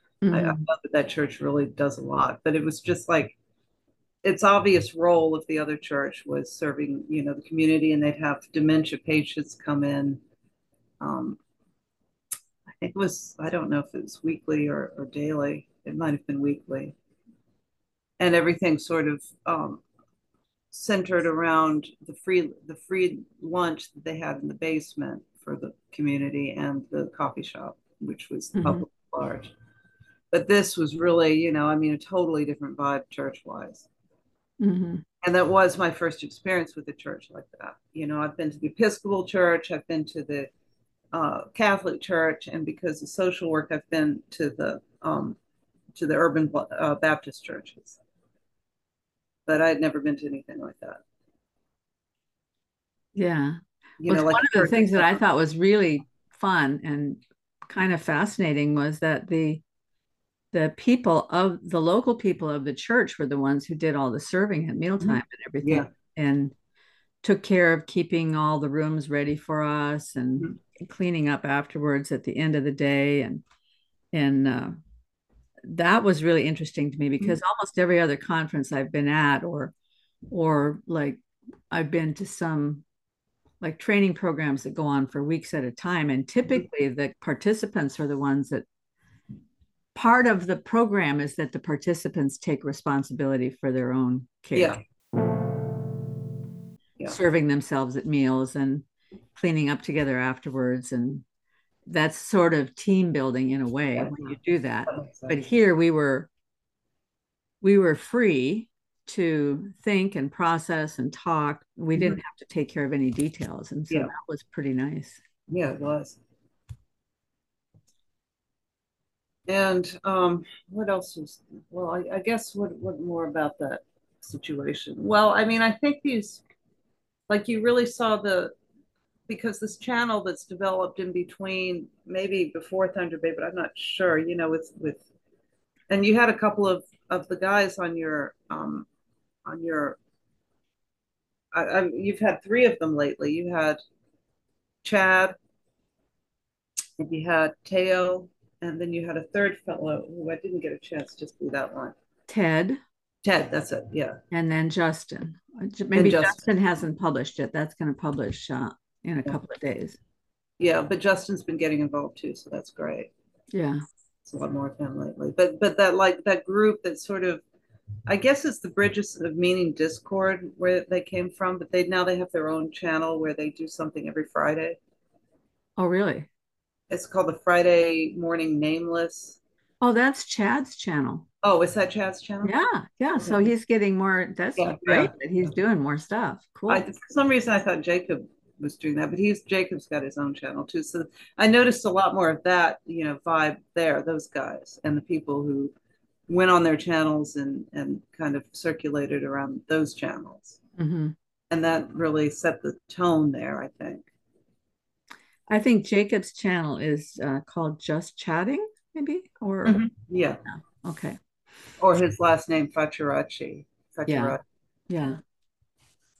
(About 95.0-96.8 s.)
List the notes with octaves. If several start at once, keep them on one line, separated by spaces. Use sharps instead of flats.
A#2 C#3 F3 A3